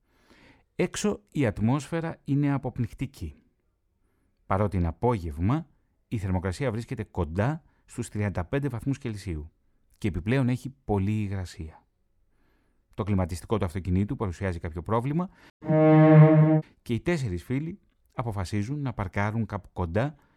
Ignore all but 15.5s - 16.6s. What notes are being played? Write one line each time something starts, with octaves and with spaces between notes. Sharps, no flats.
D#3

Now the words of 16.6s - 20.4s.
και οι τέσσερις φίλοι αποφασίζουν να παρκάρουν κάπου κοντά